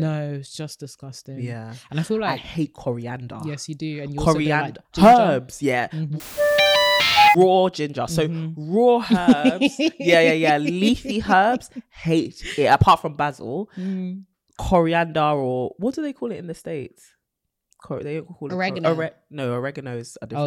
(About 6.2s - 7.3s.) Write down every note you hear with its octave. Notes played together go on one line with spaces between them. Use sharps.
D5
G5
B5
A4 F5
G#5